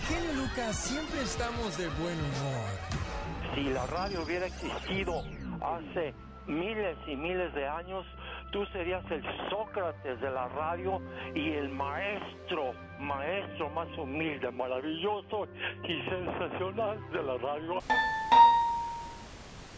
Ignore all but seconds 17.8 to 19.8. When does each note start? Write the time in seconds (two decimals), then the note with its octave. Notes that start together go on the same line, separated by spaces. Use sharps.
17.90 A5
18.32 A#5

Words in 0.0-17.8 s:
genio Lucas siempre estamos de buen humor. Si la radio hubiera existido hace miles y miles de años, tú serías el Sócrates de la radio y el maestro, maestro más humilde, maravilloso y sensacional de la radio.